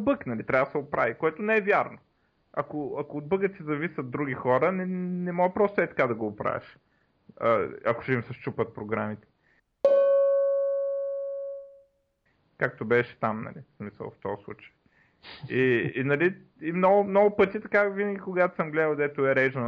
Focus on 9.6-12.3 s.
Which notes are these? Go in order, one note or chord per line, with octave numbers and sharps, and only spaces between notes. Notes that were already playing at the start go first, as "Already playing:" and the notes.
C#5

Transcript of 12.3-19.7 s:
Както беше там, нали, смисъл в този случай. И, и, нали, и много, много пъти така винаги, когато съм гледал, дето е режено